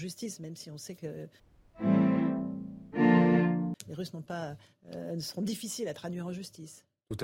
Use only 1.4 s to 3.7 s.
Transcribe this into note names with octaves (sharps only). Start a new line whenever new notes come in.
A2 E3 G3 C4 E4
D3 F3 A#3 D4 F4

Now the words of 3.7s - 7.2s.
les Russes n'ont pas, euh, seront difficiles à traduire en justice. Tout